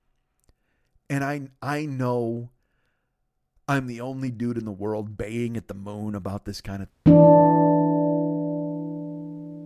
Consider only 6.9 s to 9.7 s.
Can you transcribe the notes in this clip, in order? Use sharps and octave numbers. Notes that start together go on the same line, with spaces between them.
E3 D4